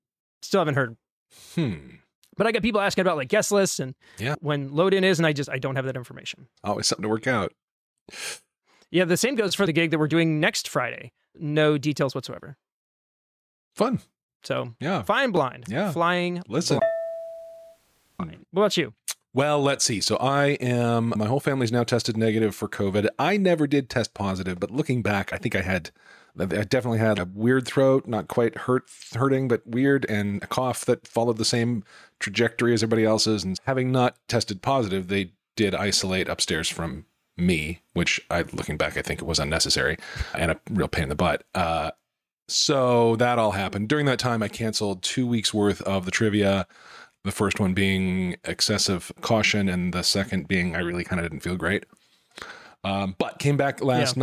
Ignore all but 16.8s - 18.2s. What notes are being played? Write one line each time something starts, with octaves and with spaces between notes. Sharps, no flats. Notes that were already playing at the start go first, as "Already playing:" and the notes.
E5